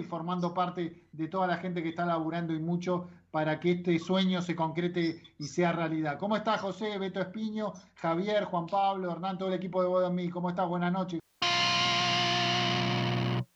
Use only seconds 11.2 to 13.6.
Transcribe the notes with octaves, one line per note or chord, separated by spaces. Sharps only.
B1 F4